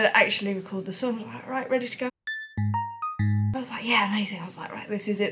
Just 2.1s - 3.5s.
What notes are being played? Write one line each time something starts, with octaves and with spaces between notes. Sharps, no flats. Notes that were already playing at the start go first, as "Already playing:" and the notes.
A6
G#2
A#5
D#6
G#2